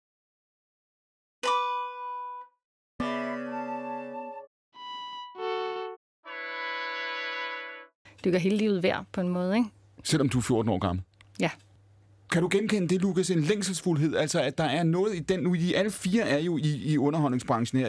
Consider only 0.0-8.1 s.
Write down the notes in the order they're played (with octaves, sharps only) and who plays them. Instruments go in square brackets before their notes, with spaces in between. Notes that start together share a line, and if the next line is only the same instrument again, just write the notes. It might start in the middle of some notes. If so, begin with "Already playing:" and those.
[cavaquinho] B4 B5 D6
[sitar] C#3 [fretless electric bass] B3 [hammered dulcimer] D5 [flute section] E5 B5
[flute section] A5
[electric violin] B5
F#4 A4
[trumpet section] D4 E4 B4 C#5